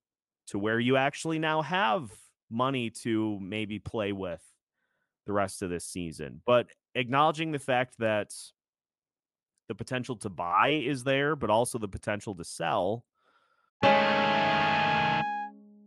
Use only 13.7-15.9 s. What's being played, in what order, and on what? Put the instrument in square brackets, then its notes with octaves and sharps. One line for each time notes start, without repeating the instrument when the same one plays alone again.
[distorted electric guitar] D#3 A3 [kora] G#3 C#4 [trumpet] G#5